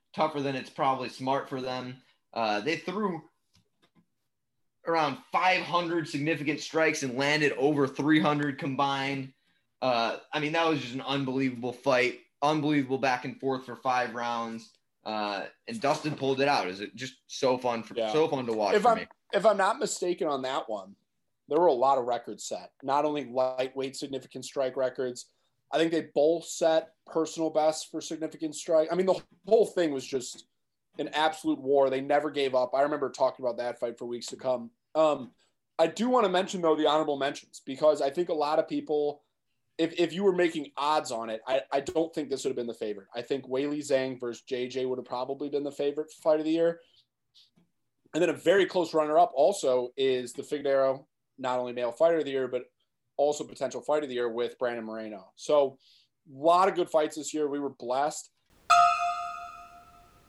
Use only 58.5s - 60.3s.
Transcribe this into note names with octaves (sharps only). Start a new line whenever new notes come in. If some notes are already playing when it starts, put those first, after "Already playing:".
F5 D#6 E6